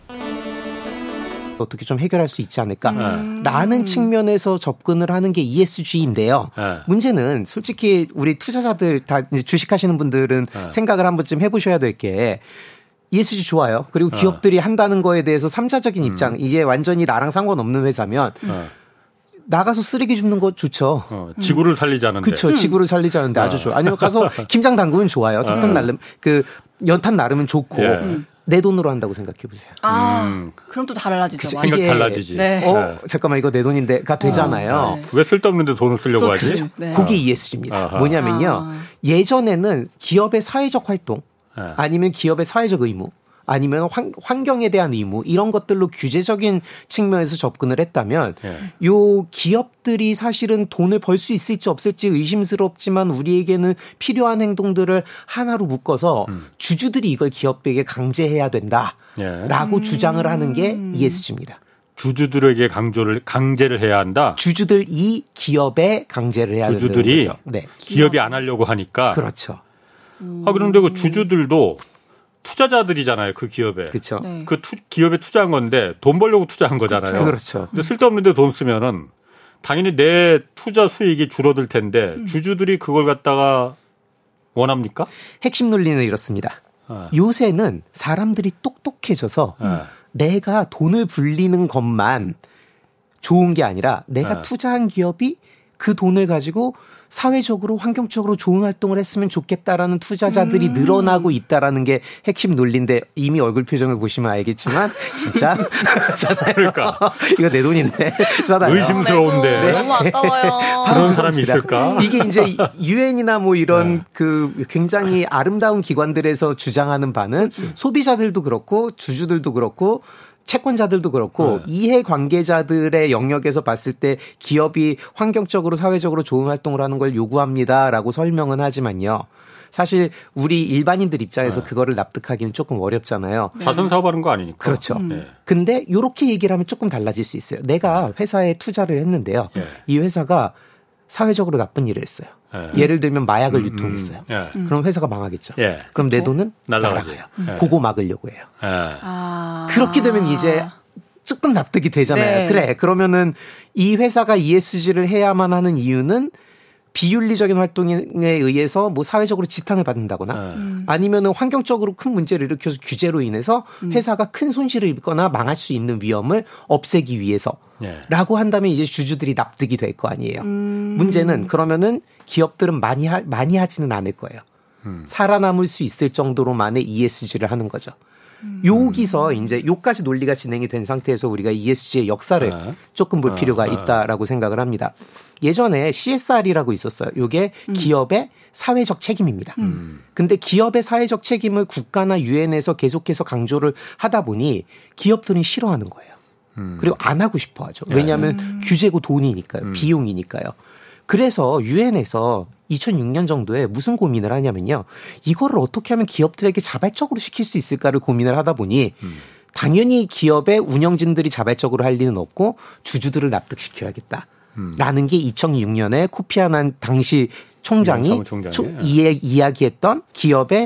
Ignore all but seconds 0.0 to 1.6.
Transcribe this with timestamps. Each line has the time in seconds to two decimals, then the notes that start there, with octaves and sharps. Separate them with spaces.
0.09 B3
0.21 A3 D4
0.80 D4
0.86 B3 E4
1.08 A3 D4
1.21 F#4
1.30 B3 E4